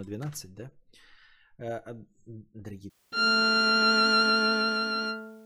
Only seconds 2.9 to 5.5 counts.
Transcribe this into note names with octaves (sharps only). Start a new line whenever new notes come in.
A3 F6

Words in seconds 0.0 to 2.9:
на 12, да? Э, а, дорогие